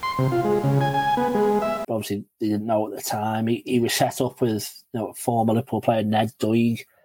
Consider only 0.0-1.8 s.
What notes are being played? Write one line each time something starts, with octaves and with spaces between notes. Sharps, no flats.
C6
C3
F4
G#3
C#3
G#5
G#5
B3
G#3
E5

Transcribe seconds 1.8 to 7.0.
But obviously they didn't know at the time. He, he was set up with you know former Liverpool player Ned Doig,